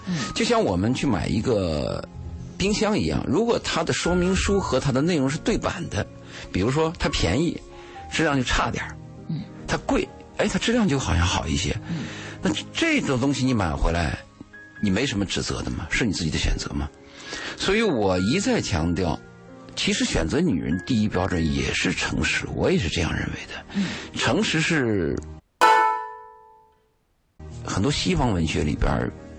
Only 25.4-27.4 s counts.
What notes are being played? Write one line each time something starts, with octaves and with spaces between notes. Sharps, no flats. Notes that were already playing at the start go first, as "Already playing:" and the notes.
A4 B4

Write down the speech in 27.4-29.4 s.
很多西方文学里边